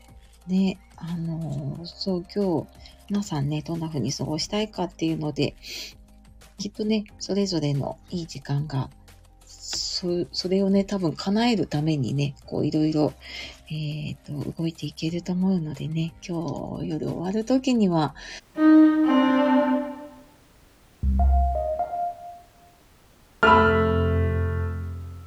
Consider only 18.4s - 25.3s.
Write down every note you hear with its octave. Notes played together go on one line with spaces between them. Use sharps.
D#4
C4 D4
C2
F5
D#5
F5
F2 C3 A3 B5 E6 F6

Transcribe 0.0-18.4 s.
ね、あのー、そう、今日、皆さんね、どんな風に過ごしたいかっていうので、きっとね、それぞれのいい時間がそ、それをね、多分叶えるためにね、こういろいろ、えっ、ー、と、動いていけると思うのでね、今日夜終わる時には、